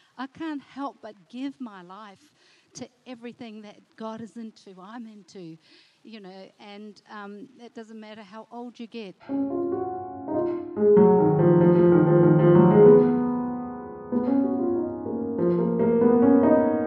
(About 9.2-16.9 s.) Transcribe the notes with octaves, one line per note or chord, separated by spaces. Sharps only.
C#4
F4
F#4
D#4
F4
G#3
F#3
D#3
F3
F3
F3
D#3
F3
D#3
F3
F#3
G#3
B3
B3
C#4
F#4
F4
D#4
A#3
F3
A#3
A#3
B3
C#4
D#4